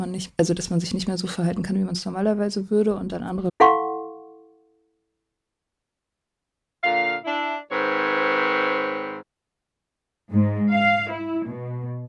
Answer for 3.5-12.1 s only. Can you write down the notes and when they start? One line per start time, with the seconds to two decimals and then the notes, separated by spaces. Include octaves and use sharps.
3.60 E4 A4 F5 F#5 C6 C#6
6.83 A#2 D3 F5
7.24 D4 E4
7.70 G#2 D#3 C4 B4 C#5
10.31 G#2
10.72 F5
11.10 E4
11.47 B2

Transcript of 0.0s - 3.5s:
man nicht, also dass man sich nicht mehr so verhalten kann, wie man es normalerweise würde und dann andere